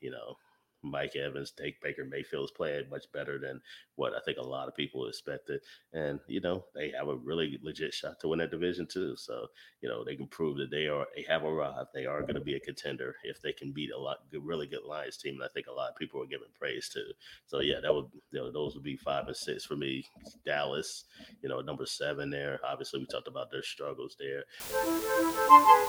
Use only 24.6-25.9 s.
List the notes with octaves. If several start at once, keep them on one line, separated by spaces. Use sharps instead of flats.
A4 C5
E4
A4 C5
E4
A4 C5
D4 A5 C6
G#4 B4 A5 C6